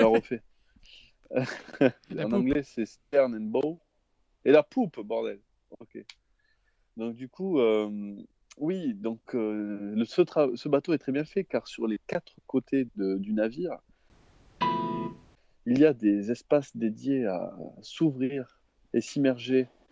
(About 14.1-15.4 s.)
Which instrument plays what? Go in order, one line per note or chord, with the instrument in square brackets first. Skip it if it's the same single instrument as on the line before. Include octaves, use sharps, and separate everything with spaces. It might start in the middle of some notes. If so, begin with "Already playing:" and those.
[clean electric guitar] C#2 B2 E3 F3 A3 B5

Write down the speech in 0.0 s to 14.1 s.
la refais. En poupe. anglais, c'est stern and bow. Et la poupe, bordel. Ok. Donc du coup, euh, oui, donc euh, le, ce, tra- ce bateau est très bien fait car sur les quatre côtés de- du navire,